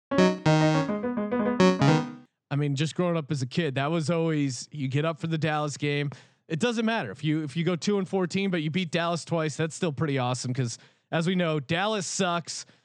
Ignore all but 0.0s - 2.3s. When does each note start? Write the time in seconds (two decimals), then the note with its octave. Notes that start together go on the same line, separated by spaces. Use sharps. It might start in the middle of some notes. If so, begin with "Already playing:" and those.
0.11 C#4
0.18 F#3 D#4
0.46 D#3 D#4
0.61 D#4
0.74 C#4
0.88 G#3
1.03 B3
1.17 G#3
1.32 B3
1.39 G#3
1.45 B3
1.59 F#3 C#4
1.79 C#3 G#3
1.88 D#3 B3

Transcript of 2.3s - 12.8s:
I mean, just growing up as a kid, that was always you get up for the Dallas game. it doesn't matter if you if you go two and fourteen, but you beat Dallas twice. That's still pretty awesome because as we know, Dallas sucks.